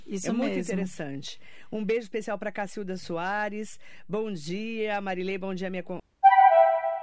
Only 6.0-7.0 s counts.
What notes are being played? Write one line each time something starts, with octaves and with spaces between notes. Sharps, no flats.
G5
B5
F#5
G5
E5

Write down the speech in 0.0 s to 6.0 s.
Isso é mesmo. muito interessante. Um beijo especial para Cacilda Soares. Bom dia, Marilei, bom dia, minha